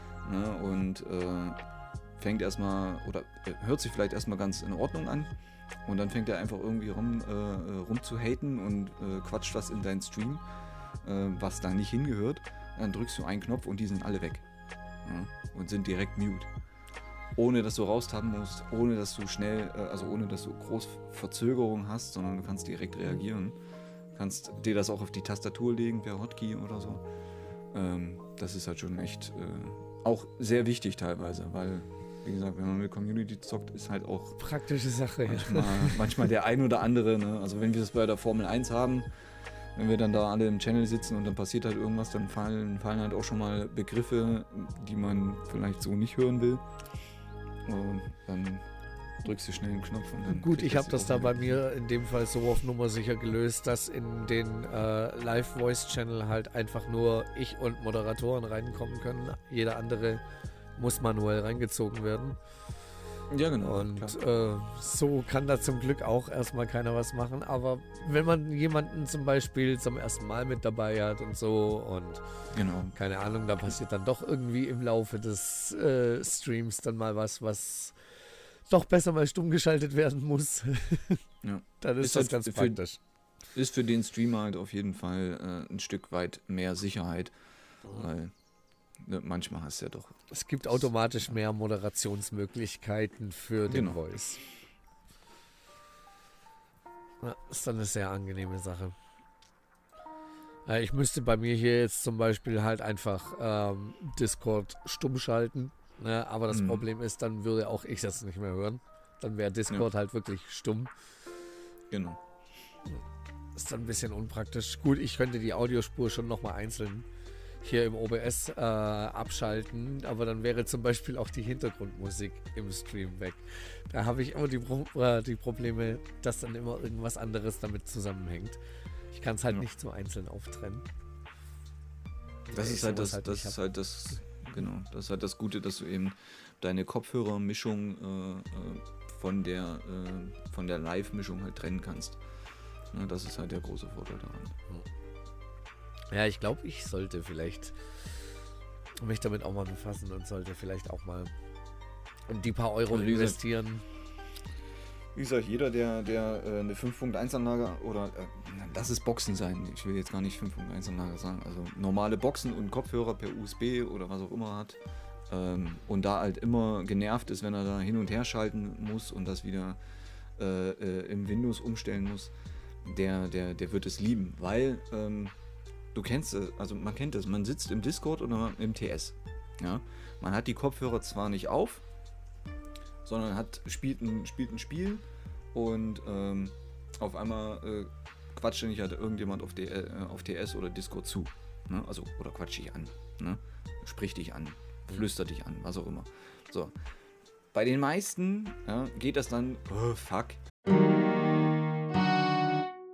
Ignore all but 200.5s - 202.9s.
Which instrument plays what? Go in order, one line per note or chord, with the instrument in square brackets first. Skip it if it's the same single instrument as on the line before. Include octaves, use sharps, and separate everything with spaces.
[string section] D#3 A#3 [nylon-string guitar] F#3 G3
[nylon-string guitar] D3 D#3 F#3 [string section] F#4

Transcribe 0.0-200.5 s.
ne, und äh, fängt erstmal oder äh, hört sich vielleicht erstmal ganz in Ordnung an und dann fängt er einfach irgendwie rum, äh, rum zu haten und äh, quatscht was in deinen Stream, äh, was da nicht hingehört. Dann drückst du einen Knopf und die sind alle weg. Ja, und sind direkt mute. Ohne dass du raustappen musst, ohne dass du schnell, äh, also ohne dass du groß Verzögerung hast, sondern du kannst direkt reagieren. Kannst dir das auch auf die Tastatur legen per Hotkey oder so. Ähm, das ist halt schon echt äh, auch sehr wichtig teilweise, weil wie gesagt, wenn man mit Community zockt, ist halt auch. Praktische Sache, manchmal, ja. manchmal der ein oder andere. Ne? Also, wenn wir das bei der Formel 1 haben, wenn wir dann da alle im Channel sitzen und dann passiert halt irgendwas, dann fallen, fallen halt auch schon mal Begriffe, die man vielleicht so nicht hören will. Und dann drückst du schnell den Knopf und dann. Gut, ich habe das da bei mir in dem Fall so auf Nummer sicher gelöst, dass in den äh, Live-Voice-Channel halt einfach nur ich und Moderatoren reinkommen können. Jeder andere muss manuell reingezogen werden. Ja, genau. Und äh, so kann da zum Glück auch erstmal keiner was machen. Aber wenn man jemanden zum Beispiel zum ersten Mal mit dabei hat und so und genau. keine Ahnung, da passiert dann doch irgendwie im Laufe des äh, Streams dann mal was, was doch besser mal stumm geschaltet werden muss. ja. Dann ist, ist das halt ganz für, praktisch. Ist für den Streamer halt auf jeden Fall äh, ein Stück weit mehr Sicherheit. Mhm. Weil Ne, manchmal hast du ja doch. Es gibt automatisch mehr Moderationsmöglichkeiten für den genau. Voice. Ja, ist dann eine sehr angenehme Sache. Äh, ich müsste bei mir hier jetzt zum Beispiel halt einfach ähm, Discord stumm schalten. Ne? Aber das Mhm. Problem ist, dann würde auch ich das nicht mehr hören. Dann wäre Discord halt wirklich stumm. Genau. Ist dann ein bisschen unpraktisch. Gut, ich könnte die Audiospur schon nochmal einzeln hier im OBS äh, abschalten, aber dann wäre zum Beispiel auch die Hintergrundmusik im Stream weg. Da habe ich immer die, Pro äh, die Probleme, dass dann immer irgendwas anderes damit zusammenhängt. Ich kann es halt Ja. nicht so einzeln auftrennen. Das ist halt sowas das, halt das nicht ist halt das, genau, das ist halt das Gute, dass du eben deine Kopfhörermischung äh, äh, von der, äh, von der Live-Mischung halt trennen kannst. Ne, das ist halt der große Vorteil daran. Ja, ich glaube, ich sollte vielleicht mich damit auch mal befassen und sollte vielleicht auch mal die paar Euro Also investieren. Wie gesagt, jeder, der, der äh, eine 5.1-Anlage oder äh, das ist Boxen sein. Ich will jetzt gar nicht 5.1-Anlage sagen. Also normale Boxen und Kopfhörer per USB oder was auch immer hat. Ähm, und da halt immer genervt ist, wenn er da hin und her schalten muss und das wieder äh, äh, im Windows umstellen muss, der, der, der wird es lieben. Weil ähm, du kennst es, also man kennt es, man sitzt im Discord oder im TS. Ja? Man hat die Kopfhörer zwar nicht auf, sondern hat, spielt, ein, spielt ein Spiel und ähm, auf einmal äh, quatscht nicht halt irgendjemand auf, D, äh, auf TS oder Discord zu. Ne? Also, oder quatscht dich an. Ne? Sprich dich an, flüstert dich an, was auch immer. So. Bei den meisten ja, geht das dann, oh, fuck,